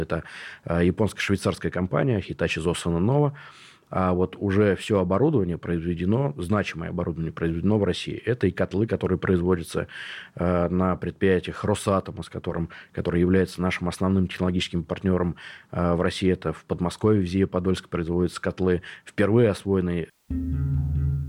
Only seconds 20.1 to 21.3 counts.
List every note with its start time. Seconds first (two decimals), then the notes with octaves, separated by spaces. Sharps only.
20.30 D#2 C4
20.52 C#3
20.74 D#2
20.95 C#3